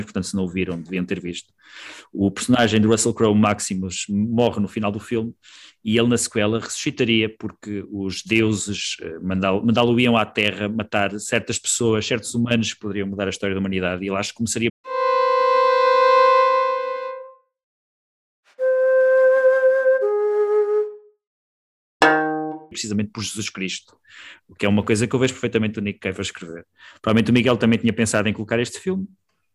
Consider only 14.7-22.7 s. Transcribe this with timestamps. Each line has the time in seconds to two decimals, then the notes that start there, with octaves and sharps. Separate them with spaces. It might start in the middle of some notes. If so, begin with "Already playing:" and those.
14.89 B4 C5
18.59 C5
20.01 G#4
22.02 D#3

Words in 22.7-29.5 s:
precisamente por Jesus Cristo, o que é uma coisa que eu vejo perfeitamente o Nick Cave a escrever. Provavelmente o Miguel também tinha pensado em colocar este filme,